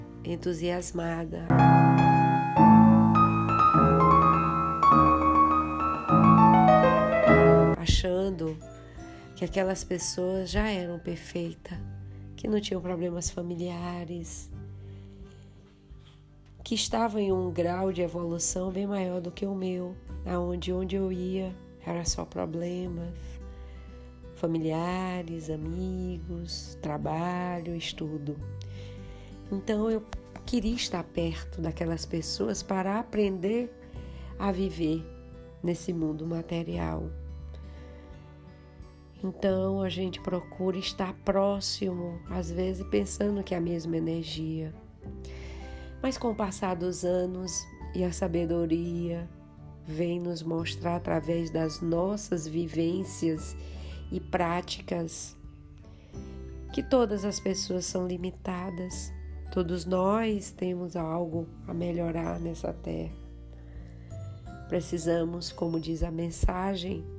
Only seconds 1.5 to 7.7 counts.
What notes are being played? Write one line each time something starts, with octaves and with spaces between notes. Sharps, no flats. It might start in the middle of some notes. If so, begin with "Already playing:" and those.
Already playing: C2 C3 E3
G#5
G#5
A1 A2 E3 A5
D#6
E6
D#6
D#2 C#3 E3 D#6
C6
C#6
D#6
E6
C#6
D#2 D#3 D#6
C#6
C#6
C#6
D#6
E6
E6
A1 A2 E3 D#6
C#6
A5
F#5
D#5
C5
D#5
E5
D#5
D#2 C#3 E3 E5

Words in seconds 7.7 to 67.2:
achando que aquelas pessoas já eram perfeitas, que não tinham problemas familiares, que estavam em um grau de evolução bem maior do que o meu, aonde onde eu ia era só problemas familiares, amigos, trabalho, estudo. Então eu queria estar perto daquelas pessoas para aprender a viver nesse mundo material. Então a gente procura estar próximo, às vezes pensando que é a mesma energia. Mas com o passar dos anos e a sabedoria vem nos mostrar através das nossas vivências e práticas que todas as pessoas são limitadas. Todos nós temos algo a melhorar nessa terra. Precisamos, como diz a mensagem,